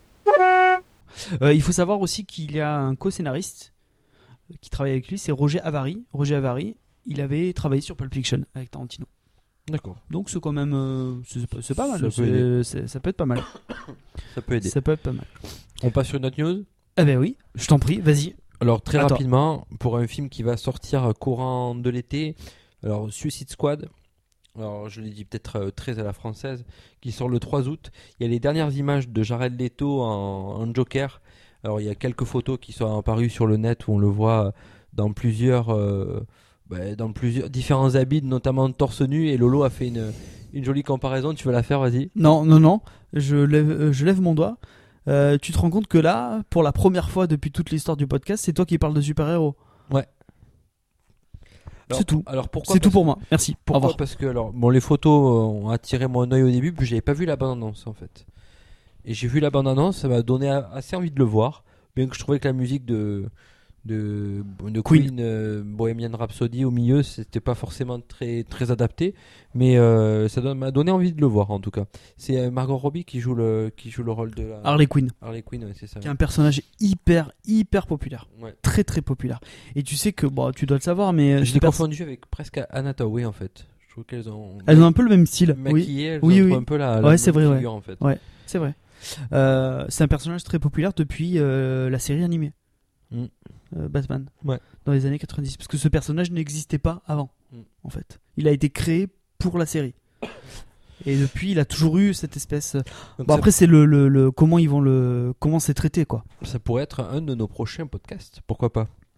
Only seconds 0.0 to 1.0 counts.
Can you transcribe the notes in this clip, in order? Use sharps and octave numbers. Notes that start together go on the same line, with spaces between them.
G#4
D5
F#4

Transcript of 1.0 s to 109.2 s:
Euh, il faut savoir aussi qu'il y a un co-scénariste euh, qui travaille avec lui, c'est Roger Avary. Roger Avary, il avait travaillé sur Pulp Fiction avec Tarantino. d'accord Donc c'est quand même, euh, c'est pas- mal. Peut ça peut être pas mal. ça peut aider Ça peut être pas mal. on passe sur une autre news? Ah ben oui, je t'en prie, vas-y. Alors très Attends. rapidement, pour un film qui va sortir courant de l'été, alors Suicide Squad, alors je l'ai dit peut-être euh, très à la française, qui sort le 3 août. Il y a les dernières images de Jared Leto en, en Joker. Alors il y a quelques photos qui sont apparues sur le net où on le voit dans plusieurs, euh, bah, dans plusieurs différents habits, notamment torse nu. Et Lolo a fait une, une jolie comparaison. Tu veux la faire, vas-y. Non, non, non, je lève, euh, je lève mon doigt. Euh, tu te rends compte que là, pour la première fois depuis toute l'histoire du podcast, c'est toi qui parles de super-héros. Alors- C'est tout. Alors pourquoi C'est tout pour moi. Merci. Pourquoi. Parce que alors bon, les photos euh, ont attiré mon œil au début, puis j'avais pas vu la bande annonce en fait. Et j'ai vu la bande annonce, ça m'a donné assez envie de le voir, bien que je trouvais que la musique de de, de Queen. Queen, euh, Bohemian Rhapsody au milieu, c'était pas forcément très très adapté, mais euh, ça m'a donné envie de le voir en tout cas. C'est euh, Margot Robbie qui joue le qui joue le rôle de la- Harley Quinn, Harley Quinn, ouais, c'est ça. qui est un personnage hyper, hyper populaire. Ouais. Très, très populaire. Et tu sais que, bon, tu dois le savoir, mais. Je ces l'ai confondu avec presque Anna Thaoué en fait. Je trouve qu'elles ont Elles ont un peu le même style. Oui, maquillé, elles Oui, ont oui. un peu la, Ouais, la c'est vrai, ouais. en fait. Ouais. c'est vrai. Euh, c'est un personnage très populaire depuis euh, la série animée. Mm. Euh, Batman. Ouais. Dans les années 90. Parce que ce personnage n'existait pas avant, Mm. en fait. Il a été créé pour la série. Et depuis, il a toujours eu cette espèce. Donc Bon, après, c'est le, le, le- comment ils vont le, comment c'est traité, quoi. Ça pourrait être un de nos prochains podcasts. Pourquoi pas